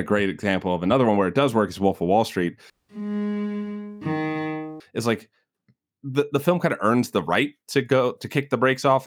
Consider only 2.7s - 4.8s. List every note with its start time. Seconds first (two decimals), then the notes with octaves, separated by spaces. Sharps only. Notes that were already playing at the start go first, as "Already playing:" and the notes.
2.94 G#3
4.03 D#3